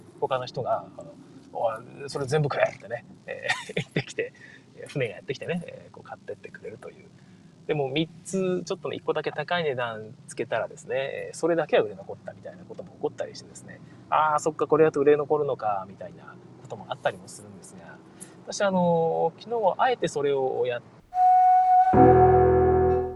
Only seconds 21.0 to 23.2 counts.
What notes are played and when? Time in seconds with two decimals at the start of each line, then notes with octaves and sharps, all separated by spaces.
21.13 F#5
21.93 E1 E2